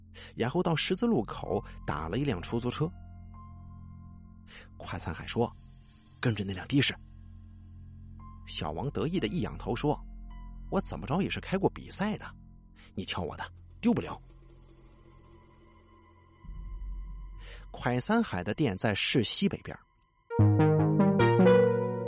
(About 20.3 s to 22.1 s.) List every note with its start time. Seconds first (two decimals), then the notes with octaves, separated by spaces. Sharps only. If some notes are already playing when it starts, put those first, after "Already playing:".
Already playing: A#4
20.39 G#2
20.59 D#3
20.79 G#2
20.99 G3
21.19 A#2 A#4
21.39 F#3
21.46 B4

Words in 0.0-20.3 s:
然后到十字路口打了一辆出租车。快三海说：“跟着那辆的士。”小王得意的一仰头说。我怎么着也是开过比赛的，你瞧我的，丢不了。快三海的店在市西北边，